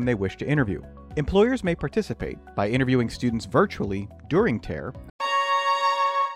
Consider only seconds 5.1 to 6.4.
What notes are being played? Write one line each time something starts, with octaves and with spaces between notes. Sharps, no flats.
C#5 A#5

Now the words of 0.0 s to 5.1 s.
they wish to interview. Employers may participate by interviewing students virtually during TARE